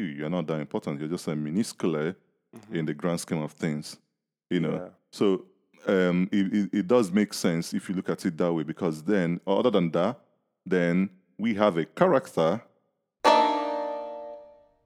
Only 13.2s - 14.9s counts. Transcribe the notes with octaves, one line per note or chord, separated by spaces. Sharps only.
A#3 D4 D#4 D5 E5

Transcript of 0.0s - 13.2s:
You're not that important. You're just a minuscule Mhm. in the grand scheme of things you know Yeah. so um, it, it, it does make sense if you look at it that way, because then, other than that, then we have a character